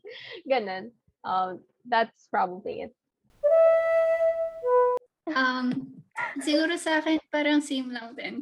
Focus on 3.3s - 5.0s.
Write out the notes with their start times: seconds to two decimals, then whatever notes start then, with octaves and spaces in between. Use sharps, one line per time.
3.44 D5
3.50 E5
4.64 B4